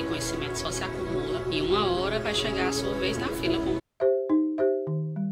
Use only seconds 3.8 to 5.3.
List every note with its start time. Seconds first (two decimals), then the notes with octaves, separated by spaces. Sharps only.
4.00 G4 C5 E5
4.30 D#4
4.58 G4 C5 E5
4.87 D#3
5.16 G3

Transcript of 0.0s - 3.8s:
conhecimento só se acumula e uma hora vai chegar a sua vez na fila, como